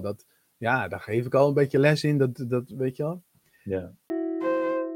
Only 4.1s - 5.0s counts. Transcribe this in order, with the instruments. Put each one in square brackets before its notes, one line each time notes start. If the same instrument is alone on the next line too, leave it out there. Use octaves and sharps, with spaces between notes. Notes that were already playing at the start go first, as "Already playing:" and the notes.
Already playing: [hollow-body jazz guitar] E4 F#4
[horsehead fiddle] C5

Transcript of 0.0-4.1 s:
Dat, ja, daar geef ik al een beetje les in, dat, dat weet je wel. Ja.